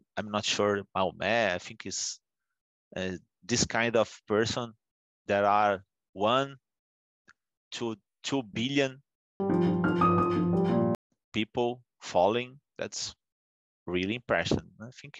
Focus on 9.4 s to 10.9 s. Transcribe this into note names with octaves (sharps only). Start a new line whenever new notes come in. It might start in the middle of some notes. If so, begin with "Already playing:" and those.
Already playing: G3
F3
F3
F3 F6
F3 D#6
F3 D#6
F3
G3
A#2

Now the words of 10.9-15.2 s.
people falling. That's really impression. I think